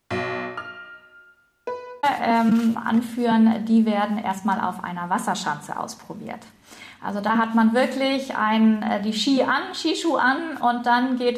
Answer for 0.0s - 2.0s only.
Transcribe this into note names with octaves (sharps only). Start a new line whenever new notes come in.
B1
F6
B4